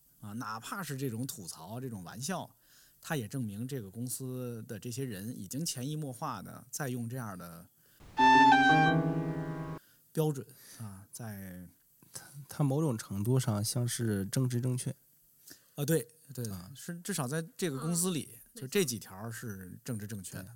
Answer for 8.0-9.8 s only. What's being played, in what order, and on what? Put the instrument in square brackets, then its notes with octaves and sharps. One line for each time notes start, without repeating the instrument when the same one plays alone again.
[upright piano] C3 [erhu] A5
[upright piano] C#3
[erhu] G5
[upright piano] D#3
E3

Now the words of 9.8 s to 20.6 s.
标准啊，在他某种程度上像是政治正确。啊，对对，是至少在这个公司里，就这几条是政治正确的。